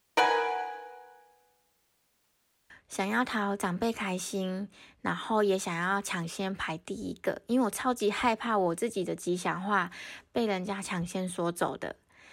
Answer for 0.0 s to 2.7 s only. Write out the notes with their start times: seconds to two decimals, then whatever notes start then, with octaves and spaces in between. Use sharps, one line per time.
0.17 A#4 B4 F#5 G#5